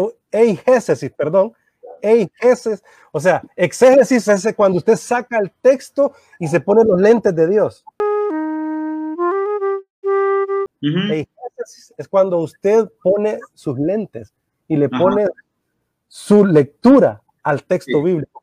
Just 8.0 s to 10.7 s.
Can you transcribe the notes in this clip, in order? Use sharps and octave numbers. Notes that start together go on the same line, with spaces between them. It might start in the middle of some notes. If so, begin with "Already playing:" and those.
Already playing: G#4
D#4
F4
G4
G#4
G4
G4
G4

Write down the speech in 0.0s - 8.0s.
eigesis, perdón, eigesis, o sea, exégesis es cuando usted saca el texto y se pone los lentes de Dios.